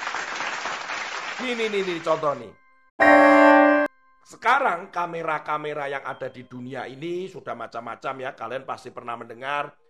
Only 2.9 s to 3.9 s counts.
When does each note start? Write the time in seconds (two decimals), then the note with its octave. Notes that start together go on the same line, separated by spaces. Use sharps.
3.00 D4 C#5 E5 G5 C6 A#6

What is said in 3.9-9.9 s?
Sekarang kamera-kamera yang ada di dunia ini sudah macam-macam ya. Kalian pasti pernah mendengar